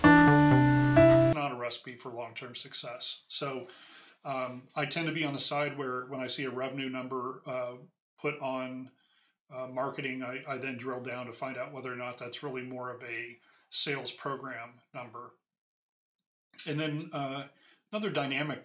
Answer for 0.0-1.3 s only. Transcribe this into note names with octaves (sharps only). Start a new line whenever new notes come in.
E3 D4
D3
C3
E4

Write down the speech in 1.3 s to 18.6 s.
not a recipe for long term success. So. Um, I tend to be on the side where when I see a revenue number uh, put on uh, marketing, I, I, then drill down to find out whether or not that's really more of a sales program number. And then uh, another dynamic